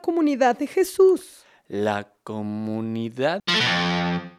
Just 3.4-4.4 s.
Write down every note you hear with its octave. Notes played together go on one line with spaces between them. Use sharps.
F3
A3
B2
F2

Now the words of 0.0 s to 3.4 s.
comunidad de Jesús. ¿La comunidad